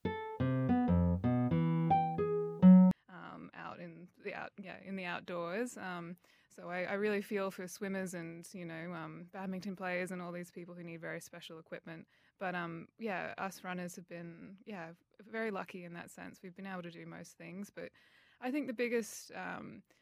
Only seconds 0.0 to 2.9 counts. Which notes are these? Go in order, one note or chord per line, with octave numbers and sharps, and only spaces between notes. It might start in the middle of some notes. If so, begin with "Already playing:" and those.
A4
C3
B3
F2
B2
E3
G5
G#4
F#3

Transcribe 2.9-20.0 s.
um, out in the out, yeah, in the outdoors. Um, so I, I, really feel for swimmers and, you know, um, badminton players and all these people who need very special equipment. But um, yeah, us runners have been, yeah, very lucky in that sense. We've been able to do most things. But I think the biggest, um,